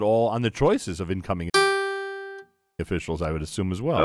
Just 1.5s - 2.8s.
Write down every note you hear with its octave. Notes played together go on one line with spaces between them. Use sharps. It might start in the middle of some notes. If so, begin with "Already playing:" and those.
G4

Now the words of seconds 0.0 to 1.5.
all on the choices of incoming